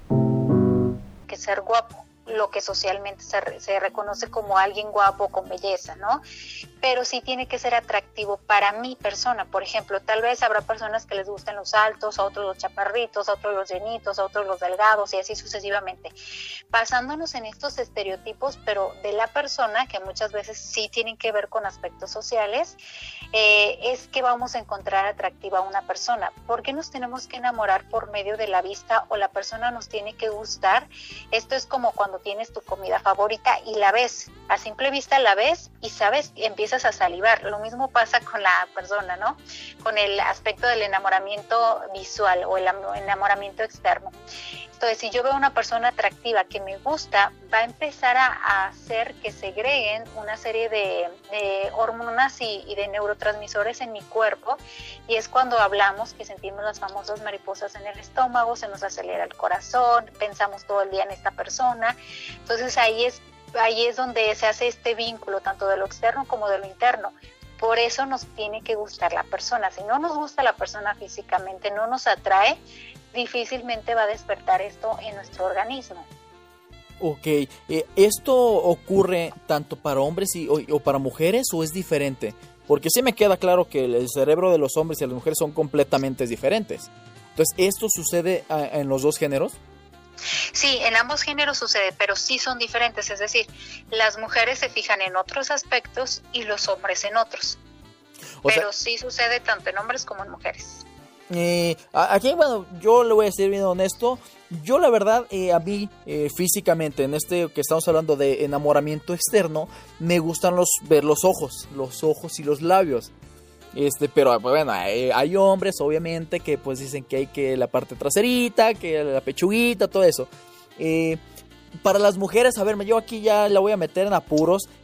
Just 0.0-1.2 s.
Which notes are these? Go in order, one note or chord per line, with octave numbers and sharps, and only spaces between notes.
A2 C3
G2 B2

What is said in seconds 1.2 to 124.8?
que ser guapo, lo que socialmente se, re- se reconoce como alguien guapo con belleza, ¿no? Pero sí tiene que ser atractivo para mi persona. Por ejemplo, tal vez habrá personas que les gusten los altos, a otros los chaparritos, a otros los llenitos, a otros los delgados y así sucesivamente. Basándonos en estos estereotipos, pero de la persona, que muchas veces sí tienen que ver con aspectos sociales, eh, es que vamos a encontrar atractiva a una persona. ¿Por qué nos tenemos que enamorar por medio de la vista o la persona nos tiene que gustar? Esto es como cuando tienes tu comida favorita y la ves. A simple vista la ves y sabes, y empiezas a salivar. Lo mismo pasa con la persona, ¿no? Con el aspecto del enamoramiento visual o el am- enamoramiento externo. Entonces, si yo veo una persona atractiva que me gusta, va a empezar a, hacer que segreguen una serie de, hormonas y, y de neurotransmisores en mi cuerpo. Y es cuando hablamos que sentimos las famosas mariposas en el estómago, se nos acelera el corazón, pensamos todo el día en esta persona. Entonces ahí es, ahí es donde se hace este vínculo, tanto de lo externo como de lo interno. Por eso nos tiene que gustar la persona. Si no nos gusta la persona físicamente, no nos atrae, difícilmente va a despertar esto en nuestro organismo. Ok, eh, ¿esto ocurre tanto para hombres y, o, o para mujeres o es diferente? Porque sí me queda claro que el cerebro de los hombres y las mujeres son completamente diferentes. Entonces, ¿esto sucede a- en los dos géneros? Sí, en ambos géneros sucede, pero sí son diferentes. Es decir, las mujeres se fijan en otros aspectos y los hombres en otros. O sea, pero sí sucede tanto en hombres como en mujeres. Eh, aquí, bueno, yo le voy a ser bien honesto. Yo, la verdad, eh, a mí, eh, físicamente, en este que estamos hablando de enamoramiento externo, me gustan los ver los ojos, los ojos y los labios. Este, pero bueno, hay, hombres, obviamente, que pues dicen que hay que la parte traserita, que la pechuguita, todo eso. Eh, para las mujeres, a ver, yo aquí ya la voy a meter en apuros.